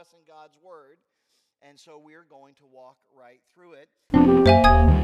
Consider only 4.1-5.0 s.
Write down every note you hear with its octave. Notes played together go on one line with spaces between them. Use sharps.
F1 F3 B3 C4 D4
G4
F#2 A#3 C5 E5 G#5
D1 D#2 G#5 D#6 G#6
D2 D#3 G3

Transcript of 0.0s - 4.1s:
us in God's Word. And so we're going to walk right through it